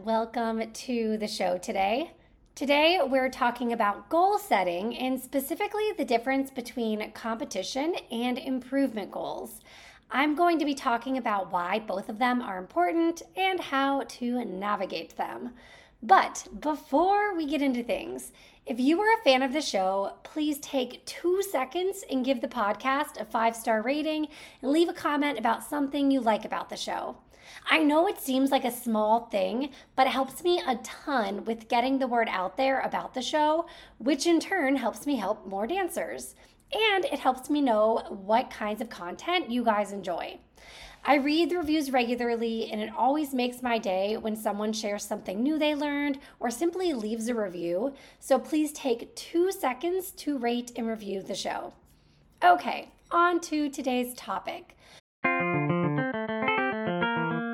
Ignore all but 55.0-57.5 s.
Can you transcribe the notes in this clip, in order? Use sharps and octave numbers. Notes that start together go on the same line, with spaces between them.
C4 F4
F3
D3
F3
D3
C4
A3
A3
C4
A4
C4 G4
A3
F3
A#3 A#4
E3
A#3